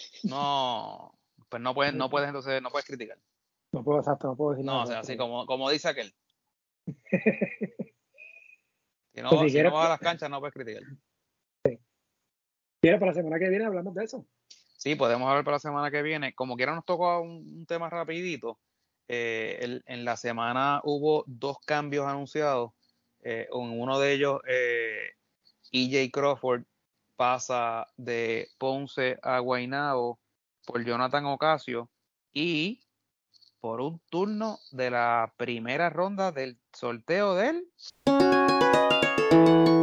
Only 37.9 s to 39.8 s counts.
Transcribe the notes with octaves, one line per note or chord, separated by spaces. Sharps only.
C#4
F#4
G#5
G#5
B4
D#5
F5
C#5
A4
E3
F#5
C#6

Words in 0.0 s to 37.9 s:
No, pues no puedes, no puedes entonces, no puedes criticar. No puedo, exacto, no puedo decir No, nada. o sea, así como, como dice aquel. Si no, Pues si si quieres- no vas a las canchas, no puedes criticar. ¿Quieres para la semana que viene hablamos de eso? Sí, podemos hablar para la semana que viene. Como quiera nos tocó un, un tema rapidito. Eh, el- en la semana hubo dos cambios anunciados. Eh, en uno de ellos, eh, EJ Crawford pasa de Ponce a Guaynabo por Jonathan Ocasio y por un turno de la primera ronda del sorteo del